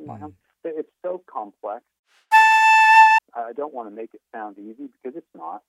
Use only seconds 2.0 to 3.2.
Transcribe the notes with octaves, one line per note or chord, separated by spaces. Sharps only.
A5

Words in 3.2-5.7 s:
I don't want to make it sound easy because it's not.